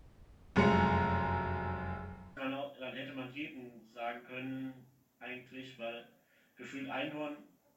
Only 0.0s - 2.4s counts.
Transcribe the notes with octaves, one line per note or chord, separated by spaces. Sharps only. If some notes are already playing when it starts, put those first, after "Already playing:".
F1 F#2 G#3 A#5 C#7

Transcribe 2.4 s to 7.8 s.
man auch, dann hätte man jeden sagen können, eigentlich, weil gefühlt Einhorn,